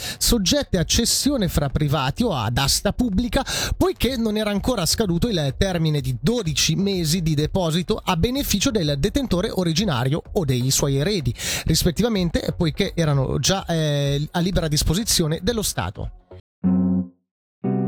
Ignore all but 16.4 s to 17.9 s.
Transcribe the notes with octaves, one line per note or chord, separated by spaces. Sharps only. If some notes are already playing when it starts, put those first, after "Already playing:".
F#2 F#3 C4
C3 G3 B3 F#4